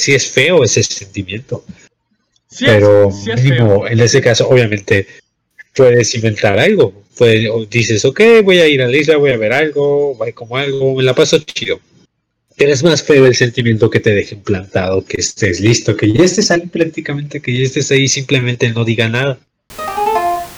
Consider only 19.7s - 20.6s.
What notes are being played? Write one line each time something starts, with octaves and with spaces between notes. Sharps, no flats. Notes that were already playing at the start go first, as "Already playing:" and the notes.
D#5
G4
G#4
A4
F4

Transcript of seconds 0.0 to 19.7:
Si es feo ese sentimiento. pero mínimo, en ese caso, obviamente, puedes inventar algo. Puedes, dices, ok, voy a ir a la isla, voy a ver algo, voy como algo, me la paso chido. Es más feo el sentimiento que te dejen plantado, que estés listo, que ya estés ahí prácticamente, que ya estés ahí, simplemente no diga nada.